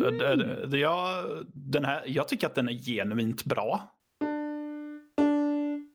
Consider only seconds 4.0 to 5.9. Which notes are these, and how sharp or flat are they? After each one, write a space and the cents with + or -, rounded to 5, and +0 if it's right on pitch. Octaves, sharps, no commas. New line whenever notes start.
D4 +20
D4 -10